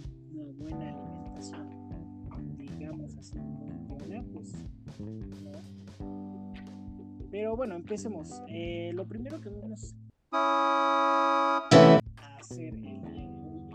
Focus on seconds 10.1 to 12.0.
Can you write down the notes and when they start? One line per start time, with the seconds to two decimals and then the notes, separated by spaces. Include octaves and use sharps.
10.33 C#4 E4 D#6
11.71 C3 E3 A3 B3 C#4 E5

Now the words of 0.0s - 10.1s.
una buena alimentación digamos así muy buena pues pero bueno, empecemos. Eh, lo primero que vamos